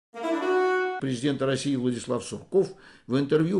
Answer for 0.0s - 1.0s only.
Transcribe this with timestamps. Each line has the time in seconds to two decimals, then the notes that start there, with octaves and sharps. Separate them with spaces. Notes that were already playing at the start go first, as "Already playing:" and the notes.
0.15 A#3
0.23 E4
0.32 D4
0.41 F#4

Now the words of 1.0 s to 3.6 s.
президента России Владислав Сурков в интервью